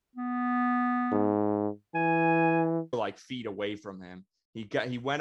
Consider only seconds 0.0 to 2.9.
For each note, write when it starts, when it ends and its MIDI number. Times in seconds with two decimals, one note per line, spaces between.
0.16 1.34 59
1.12 1.69 44
1.95 2.80 52
1.95 2.65 80